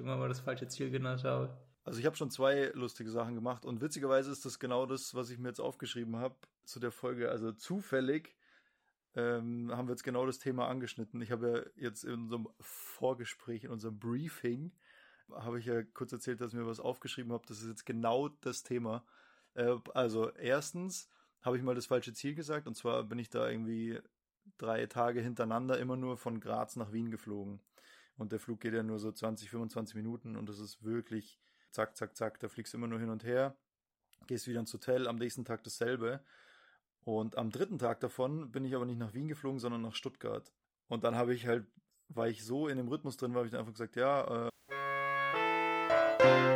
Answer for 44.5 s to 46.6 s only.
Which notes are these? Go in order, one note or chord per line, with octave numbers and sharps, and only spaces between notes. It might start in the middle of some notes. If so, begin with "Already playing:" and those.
C#3 C#5
E3 A4
A2 D3 E5
C3 G#3 D4 F4 C5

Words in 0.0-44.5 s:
irgendwann mal das falsche Ziel genannt habe. Also ich habe schon zwei lustige Sachen gemacht und witzigerweise ist das genau das, was ich mir jetzt aufgeschrieben habe zu der Folge. Also zufällig ähm, haben wir jetzt genau das Thema angeschnitten. Ich habe ja jetzt in unserem Vorgespräch, in unserem Briefing, habe ich ja kurz erzählt, dass ich mir was aufgeschrieben habe. Das ist jetzt genau das Thema. Äh, also erstens habe ich mal das falsche Ziel gesagt und zwar bin ich da irgendwie drei Tage hintereinander immer nur von Graz nach Wien geflogen. Und der Flug geht ja nur so 20, 25 Minuten und das ist wirklich zack, zack, zack. Da fliegst du immer nur hin und her, gehst wieder ins Hotel, am nächsten Tag dasselbe. Und am dritten Tag davon bin ich aber nicht nach Wien geflogen, sondern nach Stuttgart. Und dann habe ich halt, weil ich so in dem Rhythmus drin war, habe ich dann einfach gesagt, ja, äh,